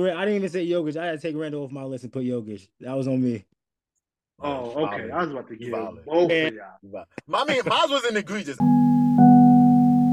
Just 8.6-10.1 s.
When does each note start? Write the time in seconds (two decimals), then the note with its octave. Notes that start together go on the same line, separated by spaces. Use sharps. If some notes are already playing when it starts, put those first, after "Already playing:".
Already playing: D#3 G3 B3 G#5
9.18 D#3 G3 B3 F#5